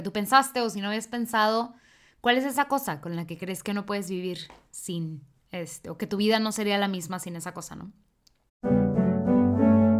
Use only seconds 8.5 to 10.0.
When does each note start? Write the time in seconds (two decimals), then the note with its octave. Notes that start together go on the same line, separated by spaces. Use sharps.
8.65 E2 C#3 G3 B3
8.95 G2 F#3 A3
9.26 G2 G3 B3
9.58 G2 A3 C#4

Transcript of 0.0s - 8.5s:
tú pensaste o si no habías pensado, cuál es esa cosa con la que crees que no puedes vivir sin este, o que tu vida no sería la misma sin esa cosa, ¿no?